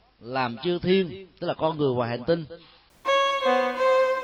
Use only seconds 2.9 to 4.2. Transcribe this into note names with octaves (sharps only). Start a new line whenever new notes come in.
C#5
B3 C5
C5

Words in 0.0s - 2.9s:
làm chư thiên, tức là con người ngoài hành tinh,